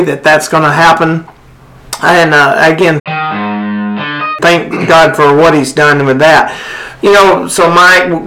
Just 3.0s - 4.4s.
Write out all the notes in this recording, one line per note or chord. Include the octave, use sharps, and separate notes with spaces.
D#3
G#2
D3
D#5